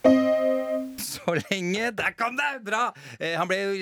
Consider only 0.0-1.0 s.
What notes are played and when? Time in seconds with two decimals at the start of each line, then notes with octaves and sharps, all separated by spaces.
0.04 C4 D#5